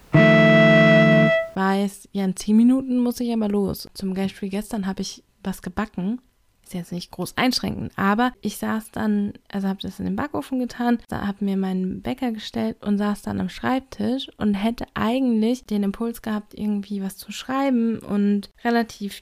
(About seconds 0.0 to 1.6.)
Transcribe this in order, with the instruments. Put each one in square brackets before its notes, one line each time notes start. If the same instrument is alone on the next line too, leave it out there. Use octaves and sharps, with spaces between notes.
[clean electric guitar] D#3 F3 A3 [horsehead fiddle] E5